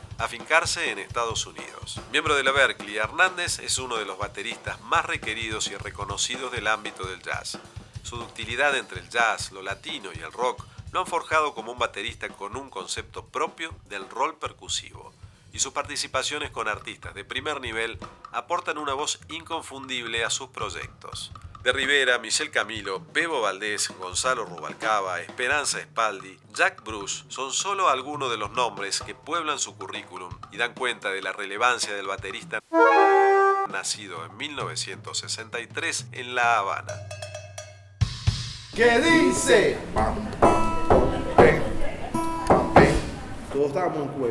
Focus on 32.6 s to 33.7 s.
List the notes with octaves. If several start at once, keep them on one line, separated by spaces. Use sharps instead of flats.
E4
A#4
C#5
G#5
G4